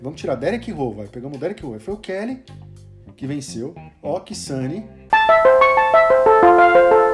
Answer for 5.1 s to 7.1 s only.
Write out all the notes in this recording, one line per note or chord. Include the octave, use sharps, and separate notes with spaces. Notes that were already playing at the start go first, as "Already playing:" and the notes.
A5
E5
C5
C#6
A5
E5
C5
A4
F4
F5
C5
A4